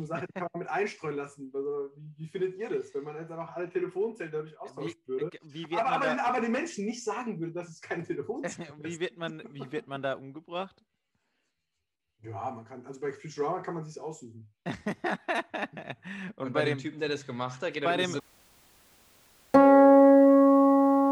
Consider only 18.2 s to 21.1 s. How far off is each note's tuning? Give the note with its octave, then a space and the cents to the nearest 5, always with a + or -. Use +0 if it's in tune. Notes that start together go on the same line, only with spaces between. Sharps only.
C#4 -10